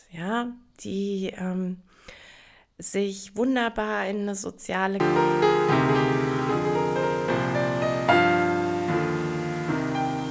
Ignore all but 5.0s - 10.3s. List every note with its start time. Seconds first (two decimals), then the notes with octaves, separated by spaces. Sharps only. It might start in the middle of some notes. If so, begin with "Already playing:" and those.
Already playing: D2 D3 F3 G4
5.16 A#4
5.42 G#4
5.69 D2 C3 D#3 G4
5.89 G#4
5.95 G4
6.39 G4
6.49 F2 D3 F3 G#4
6.65 G#4
6.75 A#4
6.96 C5
7.02 A#4
7.28 C2 A#2 F3 C5
7.55 D5
7.82 D#5
8.08 G2 F3 F5
8.88 D#2 D3 F3
9.68 C2 C3 D#3
9.95 G5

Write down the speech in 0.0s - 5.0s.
ja, die ähm, sich wunderbar in eine soziale